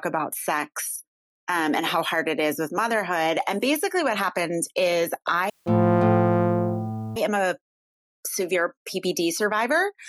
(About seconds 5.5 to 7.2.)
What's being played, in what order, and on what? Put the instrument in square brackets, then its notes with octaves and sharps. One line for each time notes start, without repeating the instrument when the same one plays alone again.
[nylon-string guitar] A2 [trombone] F3
[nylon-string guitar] A2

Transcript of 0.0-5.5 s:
about sex um, and how hard it is with motherhood. And basically, what happened is I